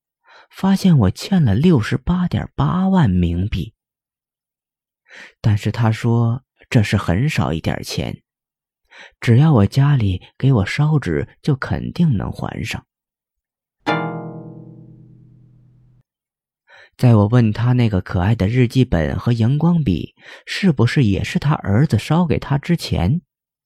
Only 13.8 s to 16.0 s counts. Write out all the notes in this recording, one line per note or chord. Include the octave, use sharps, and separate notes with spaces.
B2 D#3 E3 G#3 D5 F5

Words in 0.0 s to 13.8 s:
发现我欠了六十八点八万冥币。但是他说这是很少一点钱，只要我家里给我烧纸，就肯定能还上。